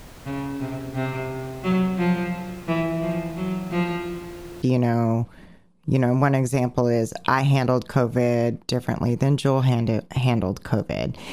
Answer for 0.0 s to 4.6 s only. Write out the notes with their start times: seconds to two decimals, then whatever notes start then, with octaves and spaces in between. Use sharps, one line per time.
0.26 C#3
0.60 C3
0.94 C3
1.64 F#3
1.98 F3
2.68 E3
3.02 F3
3.37 F#3
3.71 F3